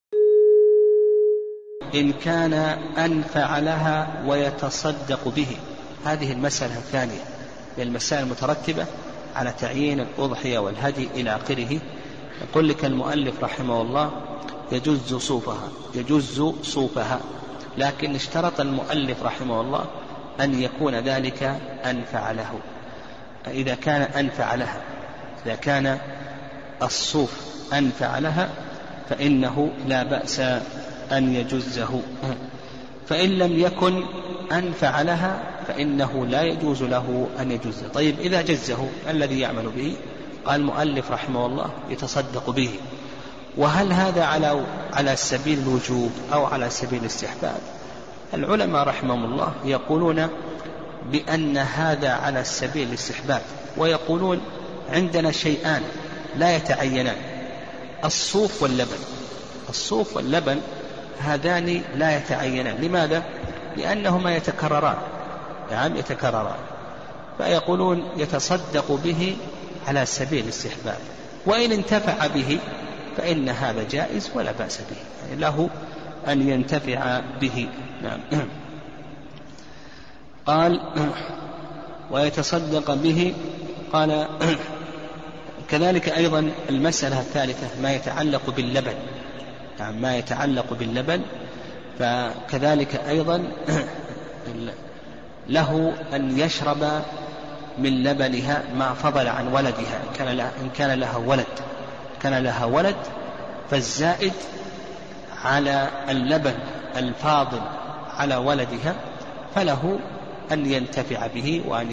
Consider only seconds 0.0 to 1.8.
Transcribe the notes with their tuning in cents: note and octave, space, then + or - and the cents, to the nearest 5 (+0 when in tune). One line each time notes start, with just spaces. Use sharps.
G#4 +25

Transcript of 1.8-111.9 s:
إن كان أنفع لها ويتصدق به. هذه المسألة الثانية. من المسائل المترتبة على تعيين الأضحية والهدي إلى آخره. يقول لك المؤلف رحمه الله يجز صوفها يجز صوفها. لكن اشترط المؤلف رحمه الله أن يكون ذلك أنفع له. إذا كان أنفع لها إذا كان الصوف أنفع لها فإنه لا بأس أن يجزه. فإن لم يكن أنفع لها فإنه لا يجوز له أن يجزه طيب إذا جزه الذي يعمل به؟ قال المؤلف رحمه الله يتصدق به. وهل هذا على على سبيل الوجوب أو على سبيل الاستحباب؟ العلماء رحمهم الله يقولون بأن هذا على سبيل الاستحباب ويقولون عندنا شيئان لا يتعينان الصوف واللبن. الصوف واللبن هذان لا يتعينان. لماذا؟ لأنهما يتكرران. نعم يتكرران. فيقولون يتصدق به على سبيل الاستحباب. وإن انتفع به فإن هذا جائز ولا بأس به. يعني له أن ينتفع به. نعم. قال ويتصدق به. قال كذلك أيضا المسألة الثالثة ما يتعلق باللبن. يعني ما يتعلق باللبن. فكذلك أيضا له أن يشرب من لبنها ما فضل عن ولدها إن كان لها, إن كان لها ولد. كان لها ولد فالزائد على اللبن الفاضل على ولدها فله أن ينتفع به وأن